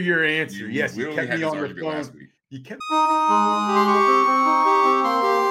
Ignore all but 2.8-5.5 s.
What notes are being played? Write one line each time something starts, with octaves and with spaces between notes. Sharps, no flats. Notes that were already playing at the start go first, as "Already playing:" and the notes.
Already playing: D#6
D#4
D#4
G#3
G#3
G4
C6
G4 C#6
C4
C4
D#4
G4
C4
A#3 C6
G4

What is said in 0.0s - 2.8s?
your answer, you yes, you kept me on the phone. You kept